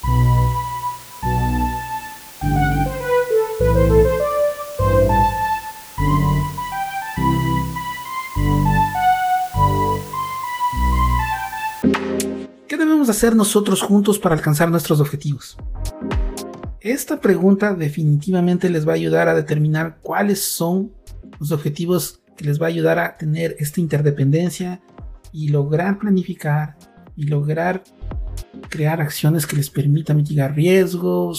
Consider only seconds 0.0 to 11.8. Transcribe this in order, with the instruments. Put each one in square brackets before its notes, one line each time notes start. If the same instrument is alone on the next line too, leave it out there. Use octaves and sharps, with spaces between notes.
[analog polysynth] B1 B2 B5
B1 B2 A5
A1 G2 D3 G5
F#5
G5
C5
B4
A4
B1 A2 E3 B4
C5
A4
C5
D5
A1 G2 E3 C5
A5
A5
G1 F#2 D3 B5
C6
B5
B5
G5
G5
A5
C2 C3 E3 B5
B5
C6
G1 G2 D3 B5
A5
F#5
G1 G2 D3 B5
C6
B5
B1 B2
C6
B5
A5
G5
A5